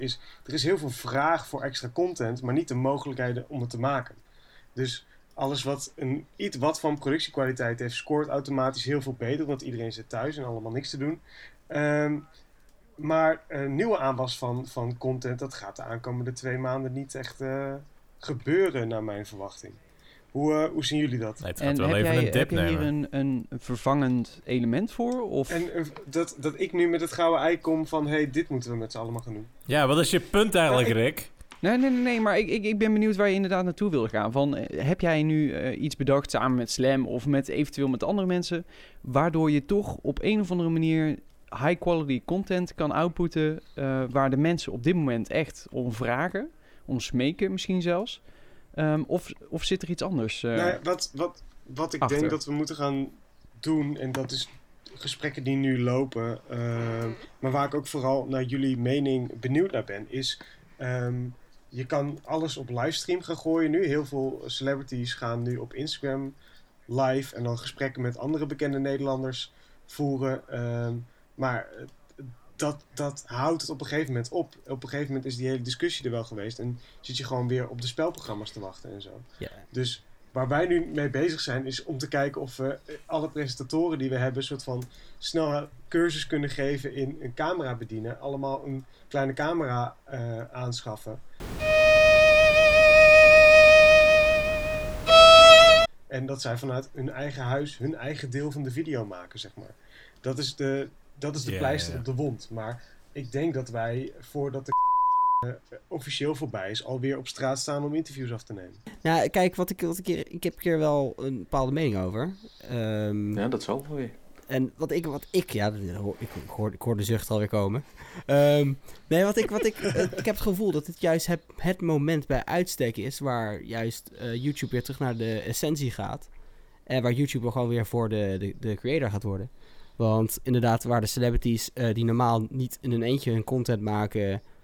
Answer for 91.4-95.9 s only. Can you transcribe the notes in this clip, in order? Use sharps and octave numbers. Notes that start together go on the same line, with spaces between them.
D#5
E5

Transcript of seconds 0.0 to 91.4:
Is, er is heel veel vraag voor extra content, maar niet de mogelijkheden om het te maken. Dus alles wat een iets wat van productiekwaliteit heeft, scoort automatisch heel veel beter, want iedereen zit thuis en allemaal niks te doen. Ehm, maar een nieuwe aanwas van, van content, dat gaat de aankomende twee maanden niet echt eh, gebeuren, naar mijn verwachting. Hoe, eh, hoe zien jullie dat? Nee, het gaat En wel heb even jij, een heb dip je hier nemen. een, een vervangend element voor? Of? En eh, dat, dat ik nu met het gouden ei kom van, hé, hey, dit moeten we met z'n allemaal gaan doen. Ja, wat is je punt eigenlijk, Ja, ik- Rick? Nee, nee, nee, nee, maar ik, ik, ik ben benieuwd waar je inderdaad naartoe wil gaan. Van, eh, heb jij nu iets bedacht samen met Slam of met eventueel met andere mensen, waardoor je toch op een of andere manier high quality content kan outputten eh, waar de mensen op dit moment echt om vragen, om smeken misschien zelfs? Ehm, of, of zit er iets anders? eh? Nou ja, wat, wat, wat ik achter. denk dat we moeten gaan doen, en dat is gesprekken die nu lopen, ehm, maar waar ik ook vooral naar jullie mening benieuwd naar ben, is ehm, je kan alles op livestream gaan gooien nu. Heel veel celebrities gaan nu op Instagram live en dan gesprekken met andere bekende Nederlanders voeren. ehm, maar eh, dat, dat houdt het op een gegeven moment op. Op een gegeven moment is die hele discussie er wel geweest en zit je gewoon weer op de spelprogramma's te wachten en zo. Ja. Dus waar wij nu mee bezig zijn, is om te kijken of we eh, alle presentatoren die we hebben, een soort van snelle cursus kunnen geven in een camera bedienen. Allemaal een kleine camera eh, aanschaffen.